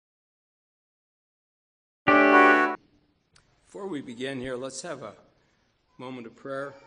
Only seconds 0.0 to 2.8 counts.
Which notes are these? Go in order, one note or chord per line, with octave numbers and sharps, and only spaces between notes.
A3 C#4 D4 G4
F#4 B4 C#5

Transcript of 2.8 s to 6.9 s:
Before we begin here, let's have a moment of prayer.